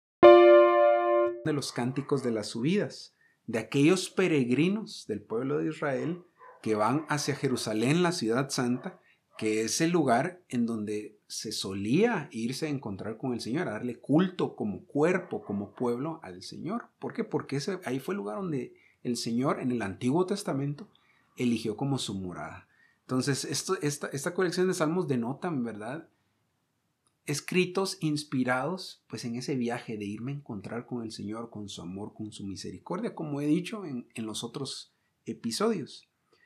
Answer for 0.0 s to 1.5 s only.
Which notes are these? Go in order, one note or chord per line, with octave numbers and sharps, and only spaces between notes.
F4 D5